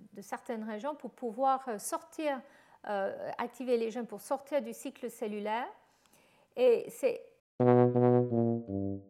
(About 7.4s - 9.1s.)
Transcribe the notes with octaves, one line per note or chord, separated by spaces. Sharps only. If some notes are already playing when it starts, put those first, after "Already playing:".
B2
B2
A#2
G2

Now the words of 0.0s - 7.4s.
certaines régions pour pouvoir sortir, activer les gènes pour sortir du cycle cellulaire. Et c'est